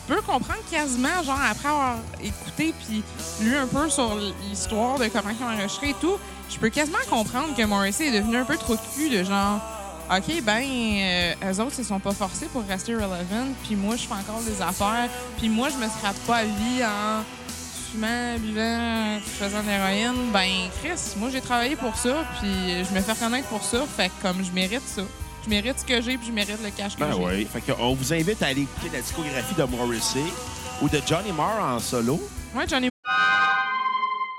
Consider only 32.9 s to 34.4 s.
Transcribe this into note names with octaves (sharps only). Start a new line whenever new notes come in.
G5 C6 D#6 F#6
C6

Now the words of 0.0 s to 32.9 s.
je peux comprendre quasiment, genre, après avoir écouté puis lu un peu sur l'histoire de comment ils ont enregistré et tout, je peux quasiment comprendre que Morrissey est devenu un peu trop cul de genre, OK, ben, euh, eux autres, ils sont pas forcés pour rester relevant, puis moi, je fais encore des affaires, puis moi, je me scrape pas la vie en fumant, buvant, faisant de l'héroïne. Ben, Chris, moi, j'ai travaillé pour ça, puis je me fais reconnaître pour ça, fait que comme je mérite ça. Je mérite ce que j'ai, puis je mérite le cash que Ben j'ai. oui. Fait que on vous invite à aller écouter la discographie de Morrissey ou de Johnny Marr en solo. Ouais, Johnny